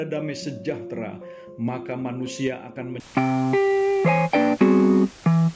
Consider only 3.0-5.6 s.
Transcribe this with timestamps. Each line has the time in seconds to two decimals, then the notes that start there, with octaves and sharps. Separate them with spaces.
3.17 C3 G5
3.53 G4
4.05 E3 C5 C#5 G#5
4.33 A#2 A#3 D4 B4 D5 G5
4.61 G3 B3 C4 F#4 G#4
5.26 E3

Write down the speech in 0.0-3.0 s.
ada damai sejahtera, maka manusia akan